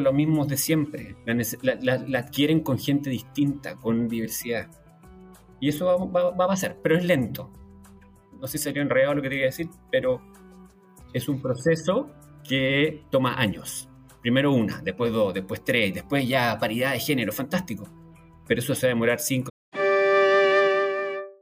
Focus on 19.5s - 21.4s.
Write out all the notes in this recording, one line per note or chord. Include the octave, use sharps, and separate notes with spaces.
G4 D5